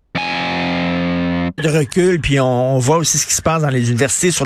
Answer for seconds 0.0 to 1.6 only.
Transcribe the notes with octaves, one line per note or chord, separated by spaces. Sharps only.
F2 G#5